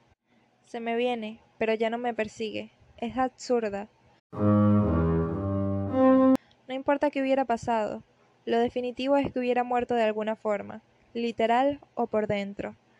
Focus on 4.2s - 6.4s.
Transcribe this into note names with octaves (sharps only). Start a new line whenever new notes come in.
G#2
E2
G2
C4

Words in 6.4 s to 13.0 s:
No importa qué hubiera pasado, lo definitivo es que hubiera muerto de alguna forma, literal o por dentro.